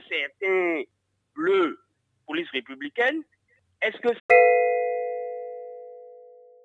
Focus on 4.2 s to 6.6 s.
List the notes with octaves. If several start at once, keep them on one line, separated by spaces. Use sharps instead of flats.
A4 B4 F5 B6 C7 D#7